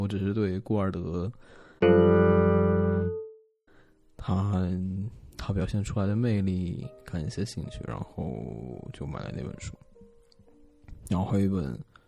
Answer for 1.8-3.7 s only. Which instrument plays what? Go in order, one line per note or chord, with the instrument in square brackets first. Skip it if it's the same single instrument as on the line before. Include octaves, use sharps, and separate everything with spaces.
[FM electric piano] F#2 F3 F#6 [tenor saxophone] G3 [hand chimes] A4